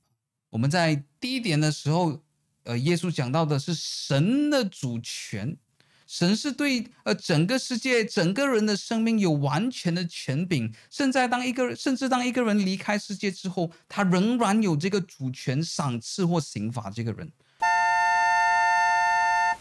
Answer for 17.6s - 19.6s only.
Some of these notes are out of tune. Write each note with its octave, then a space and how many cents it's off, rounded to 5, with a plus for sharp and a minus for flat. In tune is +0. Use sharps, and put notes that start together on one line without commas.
F5 +15 A5 +35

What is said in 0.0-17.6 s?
我们在第一点的时候，呃，耶稣讲到的是神的主权。神是对呃整个世界、整个人的生命有完全的权柄，甚至当一个甚至当一个人离开世界之后，他仍然有这个主权赏赐或刑罚这个人。